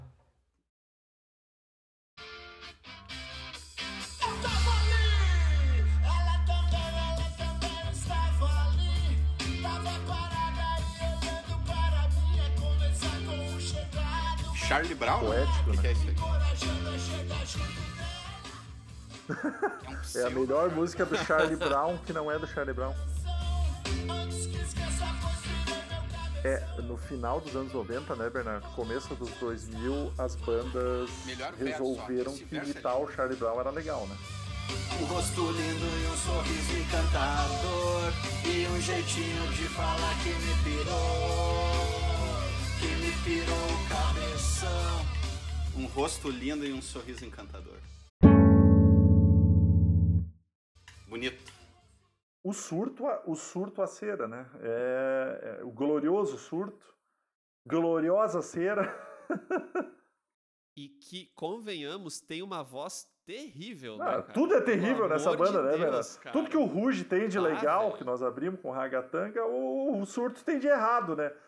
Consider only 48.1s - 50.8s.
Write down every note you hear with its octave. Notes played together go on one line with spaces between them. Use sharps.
E2 G2 A3 C#4